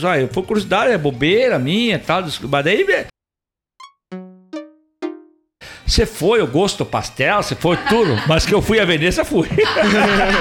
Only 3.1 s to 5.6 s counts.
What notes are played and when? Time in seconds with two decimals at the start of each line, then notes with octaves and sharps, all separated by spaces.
3.80 C6 C#6
4.12 F#3
4.53 D#4 D5
5.02 D#4 F4 G4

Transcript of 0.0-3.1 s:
Olha, foi curiosidade, é bobeira minha tal. Mas daí